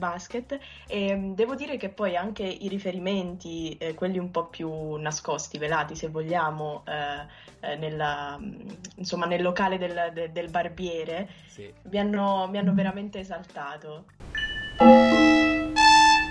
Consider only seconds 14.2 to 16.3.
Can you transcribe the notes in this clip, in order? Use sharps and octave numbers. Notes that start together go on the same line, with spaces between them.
A6 F#7
A#3 C5 E5 G#5
D#4
A5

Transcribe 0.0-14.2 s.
basket e mm, devo dire che poi anche i riferimenti, eh, quelli un po' più nascosti, velati se vogliamo, eh, eh nella, mm, insomma, nel locale del, de, del barbiere, sì. mi, hanno, mi hanno veramente esaltato